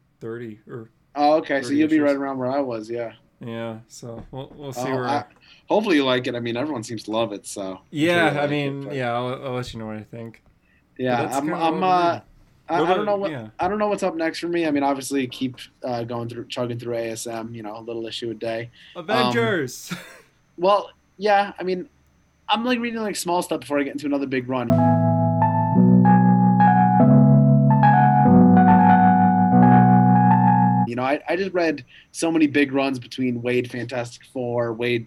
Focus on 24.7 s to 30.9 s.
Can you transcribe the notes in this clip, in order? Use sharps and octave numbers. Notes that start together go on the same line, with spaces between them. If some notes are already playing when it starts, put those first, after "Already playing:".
Already playing: A2 E3 B3 E5
G#5
A5
B2 F#3 B3
G#5
G#5
F#5
C#3 G#3 B3 E5
A5
G#5
F#5
G#2 F#3 B3
F#5
A5
G#5
F#5
B2 F#3 B3 F#5
G#5
F#5
G#5
A5
G#5